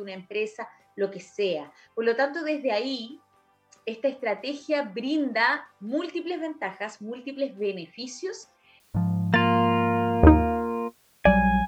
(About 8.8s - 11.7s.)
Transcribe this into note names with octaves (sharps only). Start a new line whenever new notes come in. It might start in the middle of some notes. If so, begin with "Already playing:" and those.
G#2 F3
A#3 F4 A6
D#2 D#4
A#1 F#3 G3 D5 G#5